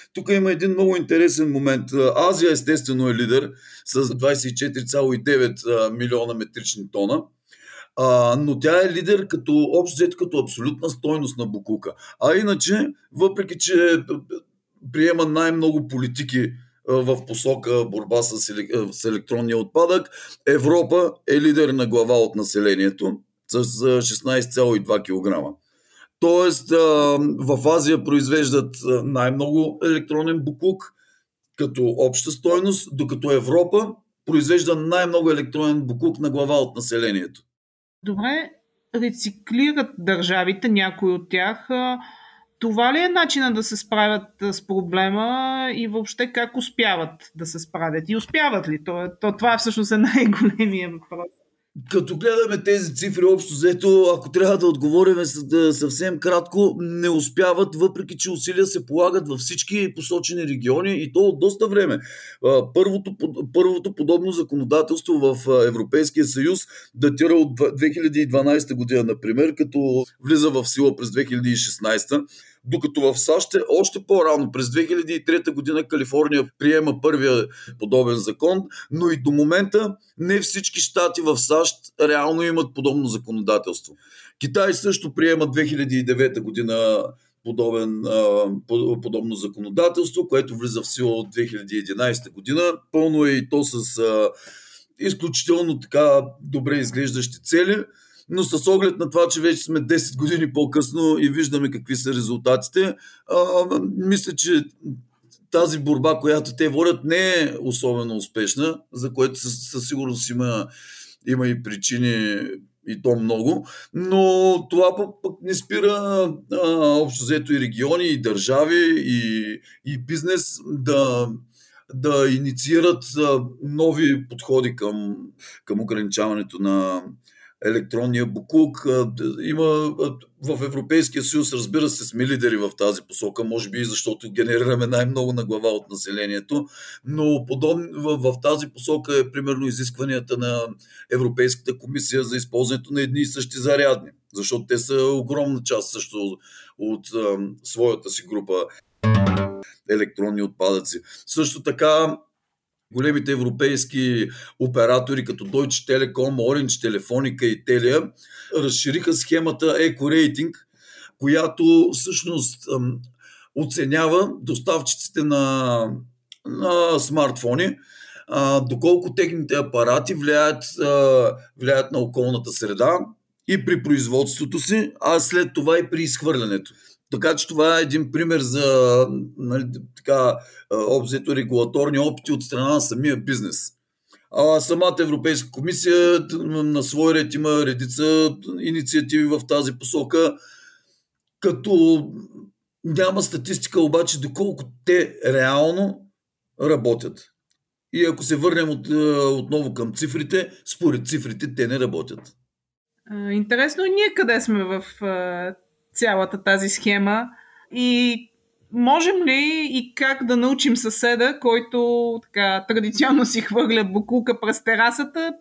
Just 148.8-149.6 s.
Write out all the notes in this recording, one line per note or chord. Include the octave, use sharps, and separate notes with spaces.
A2
G2
F#2
G2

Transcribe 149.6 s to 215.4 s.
електронни отпадъци. Също така големите европейски оператори като Deutsche Telekom, Orange, Телефоника и Telia разшириха схемата Eco Rating, която всъщност оценява доставчиците на, на смартфони, а, доколко техните апарати влияят, а, влияят на околната среда и при производството си, а след това и при изхвърлянето. Така че това е един пример за нали, така, обзето регулаторни опити от страна на самия бизнес. А самата Европейска комисия на свой ред има редица инициативи в тази посока, като няма статистика обаче доколко те реално работят. И ако се върнем от, отново към цифрите, според цифрите те не работят. Интересно и ние къде сме в цялата тази схема и можем ли и как да научим съседа, който така традиционно си хвърля букука през терасата,